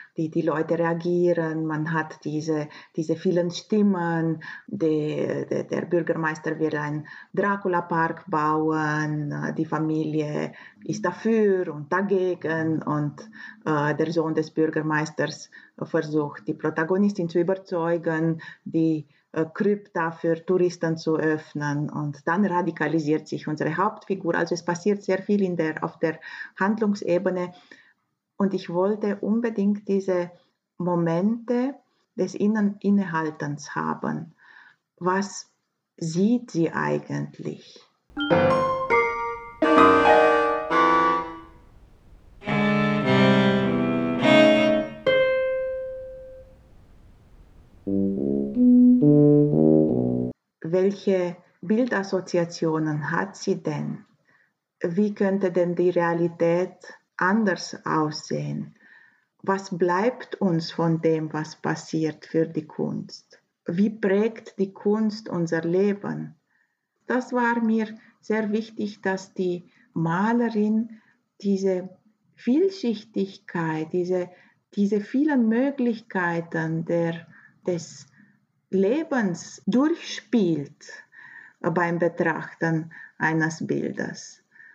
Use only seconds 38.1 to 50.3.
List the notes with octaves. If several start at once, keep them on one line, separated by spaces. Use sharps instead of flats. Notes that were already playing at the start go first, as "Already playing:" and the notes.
D4 F6 G7
G1 E3 C5 A#5
C6
A#4 D6 C7 C#7
D#3 D4 D#4
F#2 D#6
D#5 F#5 G#5
F2 E3
D3 G#3
G#2 C3 G3
E2
C#3 A3 D#4
C5
G2
C#2
B3
D3
D#2
B1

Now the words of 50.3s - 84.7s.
Welche Bildassoziationen hat sie denn? Wie könnte denn die Realität anders aussehen? Was bleibt uns von dem, was passiert für die Kunst? Wie prägt die Kunst unser Leben? Das war mir sehr wichtig, dass die Malerin diese Vielschichtigkeit, diese, diese vielen Möglichkeiten der, des Lebens durchspielt beim Betrachten eines Bildes